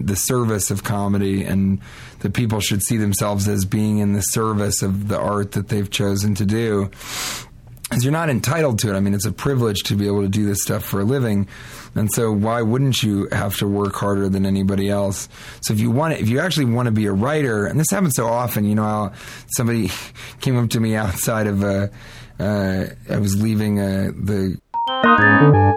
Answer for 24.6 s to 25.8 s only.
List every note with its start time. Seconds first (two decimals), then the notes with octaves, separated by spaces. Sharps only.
24.74 A#5
24.87 C4 G7
25.04 A#3 D#4 D#5 C6 D#6 F#6
25.18 G#2 B3 C#4 G#6 A6
25.40 D3 A4
25.53 G2 D4 G#5